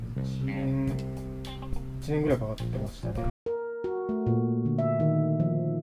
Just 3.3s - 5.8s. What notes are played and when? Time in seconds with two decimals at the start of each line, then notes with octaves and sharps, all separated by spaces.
3.46 A#4
3.84 F#4
4.09 A3
4.27 A#2
4.65 D3
4.79 E5
5.00 D#3
5.40 F3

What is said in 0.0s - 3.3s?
ですね。1年 1年ぐらいかかってましたね。